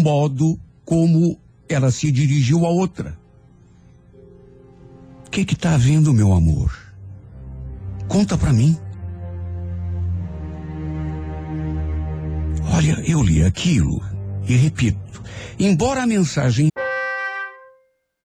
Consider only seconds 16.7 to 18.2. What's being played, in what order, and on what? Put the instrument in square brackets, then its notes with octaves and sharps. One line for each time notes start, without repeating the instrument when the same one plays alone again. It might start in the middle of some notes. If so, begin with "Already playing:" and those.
[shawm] G4 [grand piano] C5